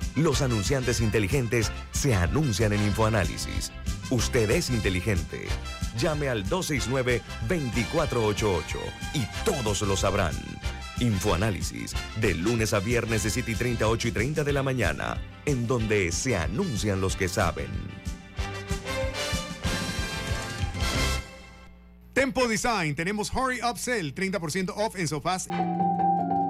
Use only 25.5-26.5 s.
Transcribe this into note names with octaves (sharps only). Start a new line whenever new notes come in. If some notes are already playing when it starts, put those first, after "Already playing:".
Already playing: F3 G5
E4 F#5
F3 G5
E4 G5
C#4 F5
G5